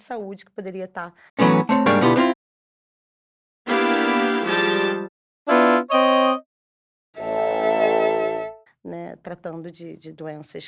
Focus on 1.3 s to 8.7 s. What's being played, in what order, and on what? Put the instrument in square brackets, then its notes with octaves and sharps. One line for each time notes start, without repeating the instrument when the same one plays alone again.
[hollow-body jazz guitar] E3 F#3 A3 B3 C#4
A3 C4 C#5
G#2 G3 A#3 D4 C#5 B5
B2 D3 B3 E4 F4 G4
B3 C4 E4 F4
[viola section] A#3 B3 D4 E4 G4 F5
F3 G3 G#3 G4 A5
[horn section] B3 D4 E4 F4
C4 C#5 D#5
[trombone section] A1 [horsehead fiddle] A4 E5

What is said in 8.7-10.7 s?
né, tratando de, de doenças